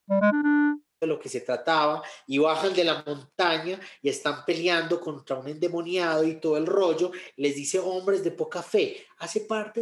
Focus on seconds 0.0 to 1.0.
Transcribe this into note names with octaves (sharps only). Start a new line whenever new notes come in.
G3
G#3
D4
D4